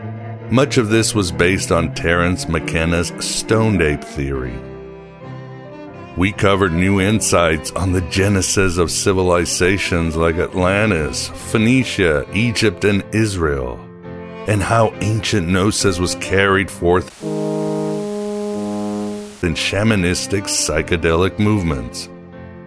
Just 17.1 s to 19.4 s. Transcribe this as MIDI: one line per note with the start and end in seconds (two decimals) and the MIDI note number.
17.23 18.02 51
17.23 19.37 56
18.54 19.16 44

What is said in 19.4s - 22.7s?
in shamanistic psychedelic movements.